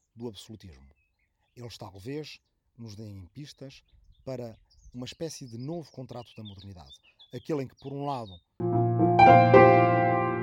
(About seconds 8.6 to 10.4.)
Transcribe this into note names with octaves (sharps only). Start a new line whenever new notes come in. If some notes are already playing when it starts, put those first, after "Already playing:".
Already playing: A#2 F3
A#2
F3
G5
A#2 C5 F5
F3 G4 C5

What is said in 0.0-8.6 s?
do absolutismo. Eles talvez nos deem pistas para uma espécie de novo contrato da modernidade. Aquele em que, por um lado,